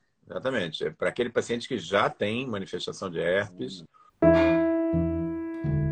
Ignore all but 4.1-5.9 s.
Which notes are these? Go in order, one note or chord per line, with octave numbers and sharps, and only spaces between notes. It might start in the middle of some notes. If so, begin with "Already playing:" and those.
E2 E3 D4 E4
E2 E3 D4
E1 D2 D3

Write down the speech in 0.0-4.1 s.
Exatamente. É para aquele paciente que já tem manifestação de herpes